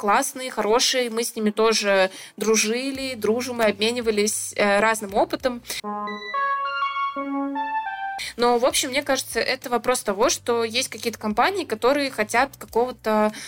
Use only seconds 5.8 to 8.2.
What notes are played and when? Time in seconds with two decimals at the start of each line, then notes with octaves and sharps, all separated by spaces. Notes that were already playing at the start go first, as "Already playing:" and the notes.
5.84 G#3
6.07 B6
6.34 C#5
6.65 F6
6.82 C#6
7.16 C#4
7.55 A5
7.86 G5